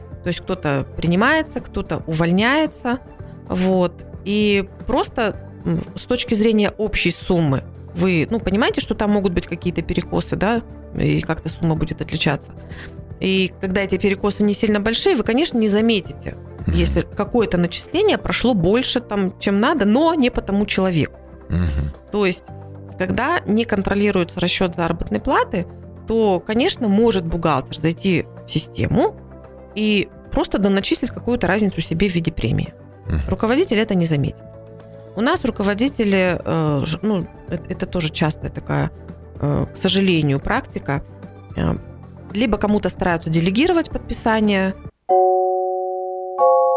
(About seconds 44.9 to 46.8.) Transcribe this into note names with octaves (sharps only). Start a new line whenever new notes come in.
F#4 C#5 F#5
C5 F5 G#5 C#6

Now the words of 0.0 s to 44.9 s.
то есть кто-то принимается, кто-то увольняется, вот, и просто с точки зрения общей суммы вы, ну, понимаете, что там могут быть какие-то перекосы, да, и как-то сумма будет отличаться. И когда эти перекосы не сильно большие, вы, конечно, не заметите, mm-hmm. если какое-то начисление прошло больше, там, чем надо, но не по тому человеку. Mm-hmm. То есть, когда не контролируется расчет заработной платы, то, конечно, может бухгалтер зайти в систему и просто доначислить какую-то разницу себе в виде премии. Руководитель это не заметит. У нас руководители, э, ну, это тоже частая такая, э, к сожалению, практика, э, либо кому-то стараются делегировать подписание